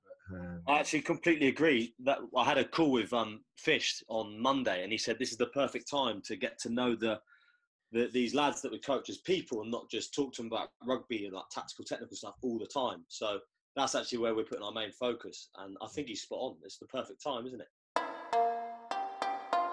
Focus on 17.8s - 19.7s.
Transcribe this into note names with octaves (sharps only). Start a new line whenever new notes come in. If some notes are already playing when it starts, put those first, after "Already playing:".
E4
A#3
G4
G4
F4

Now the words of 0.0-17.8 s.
But um, I actually completely agree. That I had a call with um, Fish on Monday, and he said this is the perfect time to get to know the the, these lads that we coach as people and not just talk to them about rugby and like tactical, technical stuff all the time. So that's actually where we're putting our main focus. And I think he's spot on. It's the perfect time, isn't it?